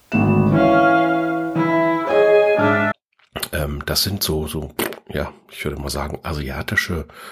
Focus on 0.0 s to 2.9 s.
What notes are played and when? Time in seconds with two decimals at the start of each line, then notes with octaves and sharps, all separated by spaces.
0.12 G#1 D2 E7
0.52 E3 C#4 F5
1.55 E3 E4
2.07 G#4 C#5 D#5 G#5
2.58 G#2 D4 E5 F6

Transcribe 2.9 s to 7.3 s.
Ähm, das sind so, so, ja, ich würde mal sagen, asiatische